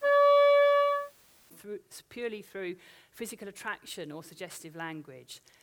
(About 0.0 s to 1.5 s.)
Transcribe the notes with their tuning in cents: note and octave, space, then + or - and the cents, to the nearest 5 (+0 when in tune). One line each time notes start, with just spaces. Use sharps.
D5 -45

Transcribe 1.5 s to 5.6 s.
through, purely through physical attraction or suggestive language,